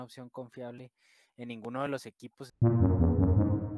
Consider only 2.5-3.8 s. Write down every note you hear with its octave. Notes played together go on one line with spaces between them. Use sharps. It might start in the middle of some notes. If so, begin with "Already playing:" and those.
A#2
F#2
E2
F#2
G#2